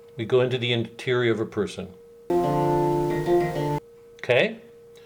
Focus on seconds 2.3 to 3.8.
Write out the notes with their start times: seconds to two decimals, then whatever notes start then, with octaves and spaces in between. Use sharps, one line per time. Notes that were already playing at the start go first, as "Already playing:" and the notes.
Already playing: F3 C4
2.44 D3
3.10 D#3
3.26 F3
3.40 D#3
3.55 D3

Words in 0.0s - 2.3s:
We go into the interior of a person.